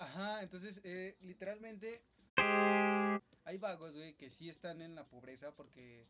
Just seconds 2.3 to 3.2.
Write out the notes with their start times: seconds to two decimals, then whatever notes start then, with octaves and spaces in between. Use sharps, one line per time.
2.38 G#3 G4 G#4 C5